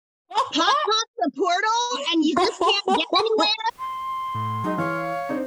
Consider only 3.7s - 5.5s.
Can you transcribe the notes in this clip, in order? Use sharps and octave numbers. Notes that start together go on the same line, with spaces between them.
C6
A2
F#3 G#3 D#4 G#4 D#5
E3 C#5 F5
C4 D4 D#4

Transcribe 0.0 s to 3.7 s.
pop pop the portal and you just can't get anywhere.